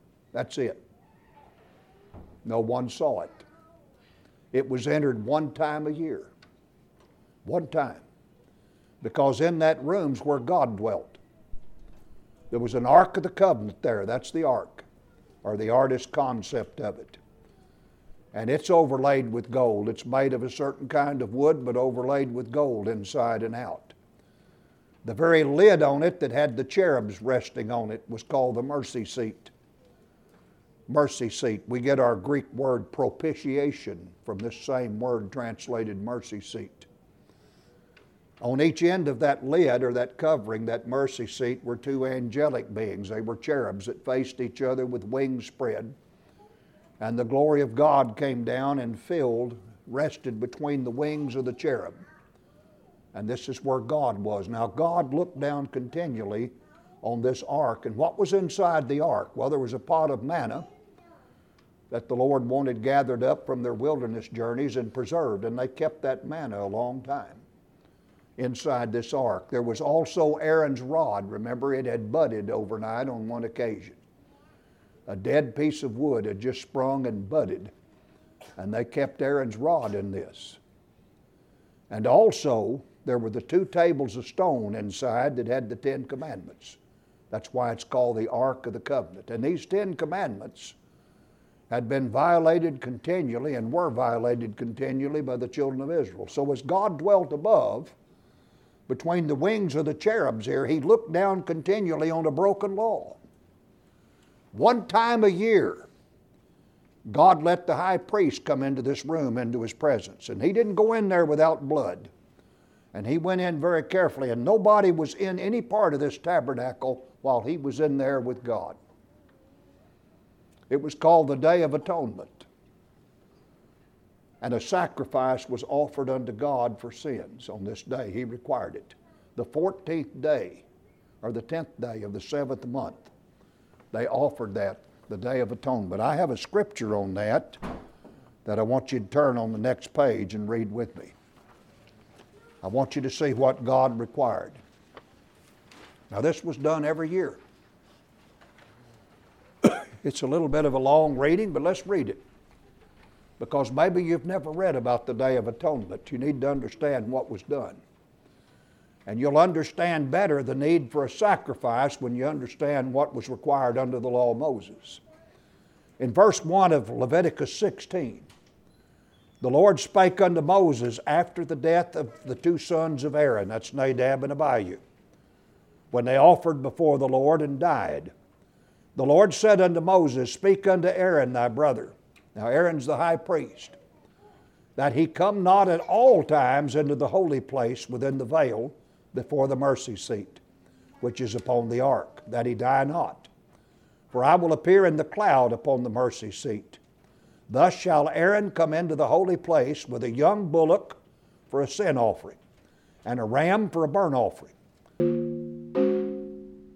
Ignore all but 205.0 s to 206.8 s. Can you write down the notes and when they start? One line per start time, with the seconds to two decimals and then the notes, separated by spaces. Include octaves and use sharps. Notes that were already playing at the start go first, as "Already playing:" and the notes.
Already playing: D#3 A#3 F4 C5
205.75 G#3 C#4 F#4 C5